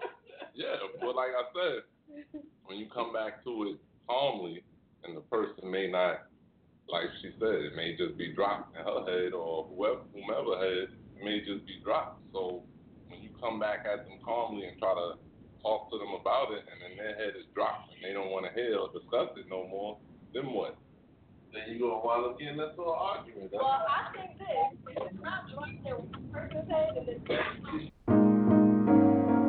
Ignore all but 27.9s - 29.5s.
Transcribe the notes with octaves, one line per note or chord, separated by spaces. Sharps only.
A#2 G#3 D#4
A#2 G#3 D#4
G#2 D#3 A#3 C#4
D#3 A#3 C#4